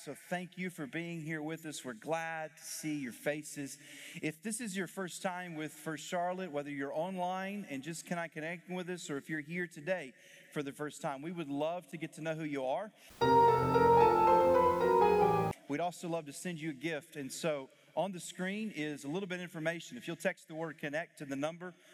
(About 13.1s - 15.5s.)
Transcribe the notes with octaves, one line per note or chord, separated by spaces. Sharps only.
C3 A#4 A#5
A4 A5
F1
A#4 A#5
G#5
F3 A4 A5
C5 C6
F2
B4 B5
F#3 A#4 A#5
G#4 G#5
A1 G4 G5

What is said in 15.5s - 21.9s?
We'd also love to send you a gift. And so on the screen is a little bit of information. If you'll text the word connect to the number